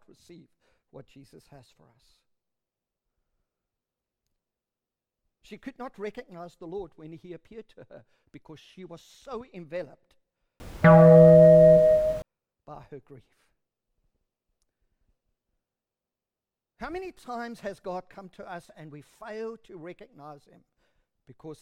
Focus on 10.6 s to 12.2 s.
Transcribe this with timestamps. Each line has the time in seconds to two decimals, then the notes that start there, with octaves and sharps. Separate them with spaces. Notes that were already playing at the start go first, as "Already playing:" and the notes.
10.84 E3 D#5